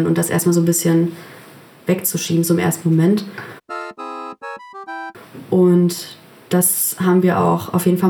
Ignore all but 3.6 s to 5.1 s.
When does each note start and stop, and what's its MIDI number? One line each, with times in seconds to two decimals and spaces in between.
3.70 3.90 65
3.70 3.90 69
3.70 3.90 75
3.70 3.90 77
3.70 3.90 88
3.70 3.90 89
3.98 4.32 60
3.98 4.32 64
3.98 4.32 68
3.98 4.32 87
3.98 4.32 88
4.42 4.56 70
4.42 4.56 73
4.42 4.56 80
4.42 4.56 88
4.59 4.72 83
4.74 4.83 67
4.87 5.09 64
4.87 5.09 79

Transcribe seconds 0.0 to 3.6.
und das erstmal so ein bisschen wegzuschieben, so im ersten Moment.